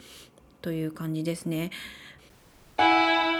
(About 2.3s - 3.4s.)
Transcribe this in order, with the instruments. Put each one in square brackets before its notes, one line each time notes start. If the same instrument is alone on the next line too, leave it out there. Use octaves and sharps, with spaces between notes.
[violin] E4 [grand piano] F#5 G#5